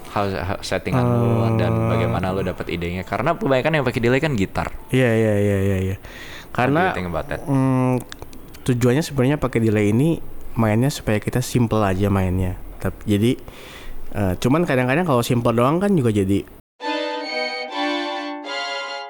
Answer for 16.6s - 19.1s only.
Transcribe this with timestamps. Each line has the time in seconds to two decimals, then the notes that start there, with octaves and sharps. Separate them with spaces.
16.81 D4 D#4 B4 D#5 A5
17.23 B3 D#5 G5 C#7
17.70 D4 F4 G5 A5 B5 C#6
18.45 G#4 C#5 F5 B5 C6 F6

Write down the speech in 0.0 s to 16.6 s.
How, how settingan lu dan bagaimana lu dapat idenya? Karena kebanyakan yang pakai delay kan gitar. Iya iya iya iya iya. Karena that? mm, tujuannya sebenarnya pakai delay ini mainnya supaya kita simple aja mainnya. Tapi jadi eh, cuman kadang-kadang kalau simple doang kan juga jadi